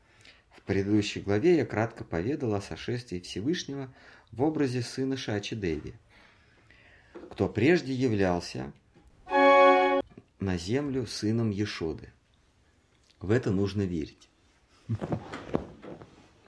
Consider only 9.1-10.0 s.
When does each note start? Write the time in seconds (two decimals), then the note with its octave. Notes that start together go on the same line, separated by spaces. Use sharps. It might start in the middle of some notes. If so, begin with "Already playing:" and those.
9.31 C#4 F#4 G#5 C#6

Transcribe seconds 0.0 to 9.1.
В предыдущей главе я кратко поведал о сошествии Всевышнего в образе сына Шачи Деви– кто прежде являлся